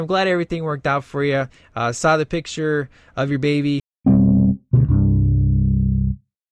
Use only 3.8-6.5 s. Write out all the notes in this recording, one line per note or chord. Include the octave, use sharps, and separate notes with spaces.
F1 B2 G3 C4
D2 B2
C2 G2 D4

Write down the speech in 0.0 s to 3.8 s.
I'm glad everything worked out for you. Uh, saw the picture of your baby.